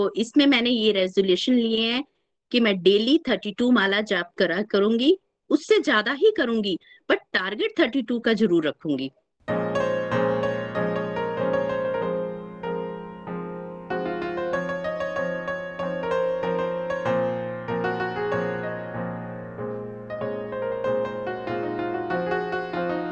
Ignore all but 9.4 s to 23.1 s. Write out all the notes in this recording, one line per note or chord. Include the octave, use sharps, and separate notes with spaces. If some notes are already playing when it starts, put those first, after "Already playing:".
A#2 F3 G#3 C#4 D#5
C#5
C5
A#2 F3 G#3 C#4 C5
C#5
A#2 F3 G#3 C#4 D#5
C#5
A#4
A#2 F3 G#3 C#4 C5
C#5
C5
C5
A#4
F3 G#3 C4 C5
F3 G#3 C4 A#4
F3 G#3 C4
F3 G#3 C4 F#4
F4
F4
C5
F3 C4 C#5
C#5
D#5
C#5
F3 C4 C#5
C#5
F3 C4 C#5
A#4
C5
F3 C4 A#4
C5
C#5
A#2 F3 C4 C5
A#2 F3 C4 A#4
F#4
F#4
G#4
A#2 F3 C4 C#5
D#5
A#2 F3 C4
A#2 G#3 C4
D#5
A#2 G#3 C4 C#5
C5
A#4
C5
A#2 G#3 C4 C5
C5
F#4
A#2 G#3 C4 F4
D#4
F4
F#4
F3 C4 F#4
G#4
F#4
F#4
F3 C4 F4
D#4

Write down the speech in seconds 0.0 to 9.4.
इसमें मैंने ये रेजोल्यूशन लिए हैं कि मैं डेली 32 माला जाप करा करूँगी, उससे ज़्यादा ही करूँगी बट टारगेट 32 का ज़रूर रखूँगी,